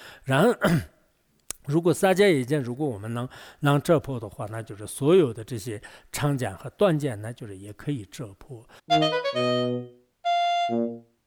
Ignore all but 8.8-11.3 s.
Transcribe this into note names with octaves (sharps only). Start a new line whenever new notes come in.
D#3 F5
D#5
B4
C#5
B2 D#5
F5
A#2